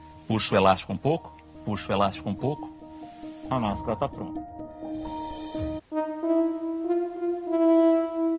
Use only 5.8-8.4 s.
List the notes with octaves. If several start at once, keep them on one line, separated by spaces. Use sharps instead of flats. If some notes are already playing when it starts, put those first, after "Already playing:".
D#4
E4
F4
F4
E4